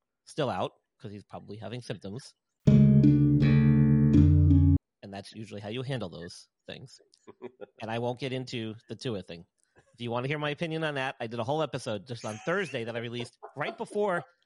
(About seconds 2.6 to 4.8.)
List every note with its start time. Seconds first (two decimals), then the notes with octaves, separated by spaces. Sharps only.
2.67 D2 C#3 G#3
3.03 D4
3.40 D2 C#3
4.13 F2 D3 D4
4.50 C#4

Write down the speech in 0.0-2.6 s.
still out because he's probably having symptoms.